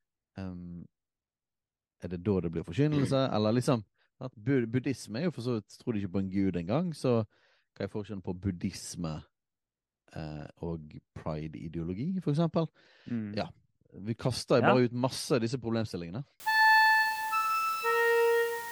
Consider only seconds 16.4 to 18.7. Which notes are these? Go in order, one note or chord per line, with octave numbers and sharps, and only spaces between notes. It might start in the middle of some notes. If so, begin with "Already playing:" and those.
A5
E6
A#4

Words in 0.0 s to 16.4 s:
Um, er det da det blir forkynnelse? Eller liksom at Buddhisme er jo for så vidt Tror de ikke på en gud engang, så hva er forskjellen på buddhisme eh, og pride-ideologi, for eksempel? Mm. Ja. Vi kaster bare ut masse av disse problemstillingene.